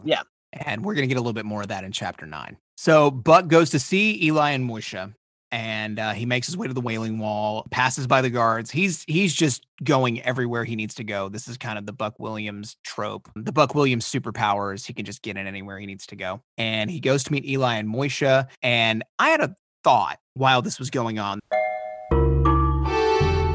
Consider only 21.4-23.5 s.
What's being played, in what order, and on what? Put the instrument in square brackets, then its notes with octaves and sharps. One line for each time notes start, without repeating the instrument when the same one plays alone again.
[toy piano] D#5 F#5
[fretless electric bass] C#2 [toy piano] E4 F4 A#4
[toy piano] D#4 E4 D6
[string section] F#4 G4 A4 [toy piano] A5
[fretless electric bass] E1 D3